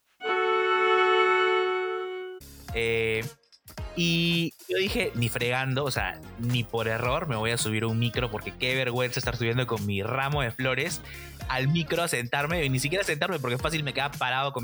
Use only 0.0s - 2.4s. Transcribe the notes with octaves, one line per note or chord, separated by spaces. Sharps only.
F#4 A4 F#5